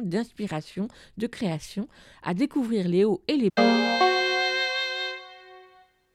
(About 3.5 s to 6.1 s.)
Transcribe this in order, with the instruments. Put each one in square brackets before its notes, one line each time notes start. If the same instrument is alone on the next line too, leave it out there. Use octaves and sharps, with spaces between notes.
[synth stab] G3 A#3 G#4 [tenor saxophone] C5
[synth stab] F#4